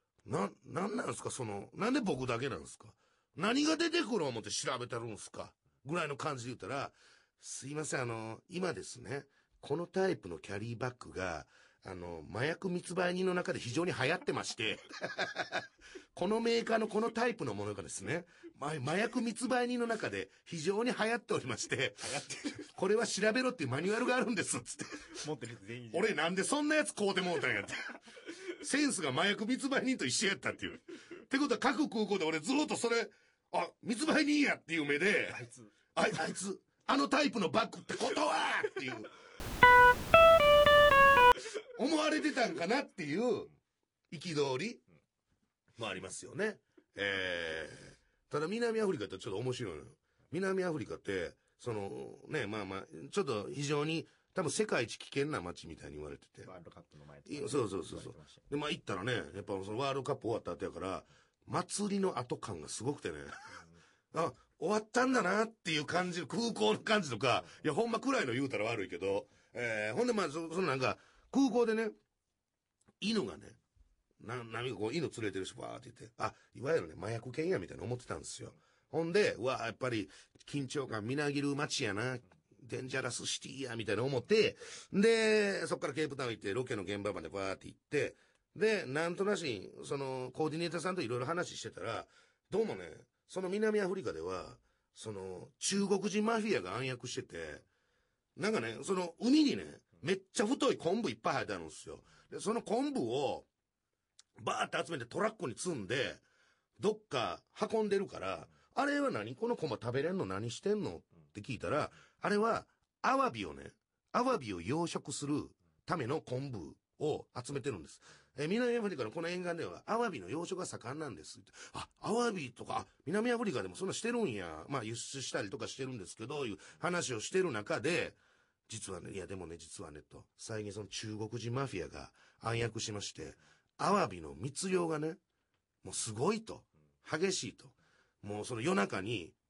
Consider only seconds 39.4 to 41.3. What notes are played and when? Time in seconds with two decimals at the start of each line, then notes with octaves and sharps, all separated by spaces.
39.63 B4
40.14 E5
40.40 D5
40.66 D5
40.91 C#5
41.17 B4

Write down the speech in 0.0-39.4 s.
な、なんなんですか？その、なんで僕だけなんですか？何が出てくる思って調べてるんですか？ぐらいの感じで言ったら、すいません、あの、今ですね、このタイプのキャリーバッグが、あの、麻薬密売人の中で非常に流行ってまして、このメーカーのこのタイプのものがですね、麻薬密売人の中で非常に流行っておりまして、流行ってる。これは調べろっていうマニュアルがあるんです、つって。持ってる全員俺なんでそんなやつ買うてもうたんやって。センスが麻薬密売人と一緒やったっていう。ってことは各空港で俺ずっとそれ、あ、密売人やっていう目で、あいつ。ああいつ、あのタイプのバッグってことはっていう、